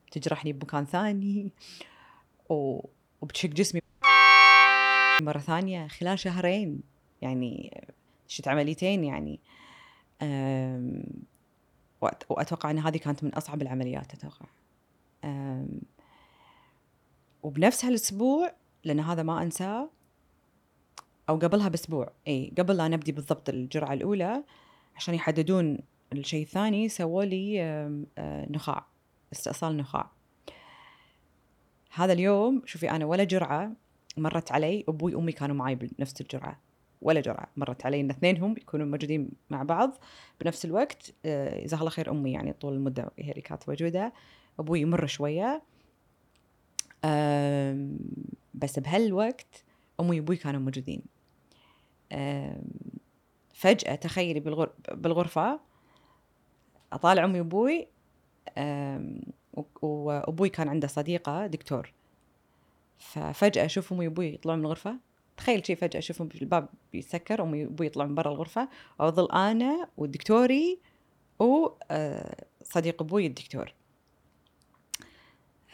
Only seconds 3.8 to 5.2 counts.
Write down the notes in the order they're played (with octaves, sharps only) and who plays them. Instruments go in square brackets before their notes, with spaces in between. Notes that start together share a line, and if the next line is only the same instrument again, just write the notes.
[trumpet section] C4 G4 C#6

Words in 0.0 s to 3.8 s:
تجرحني بمكان ثاني و... وبتشق جسمي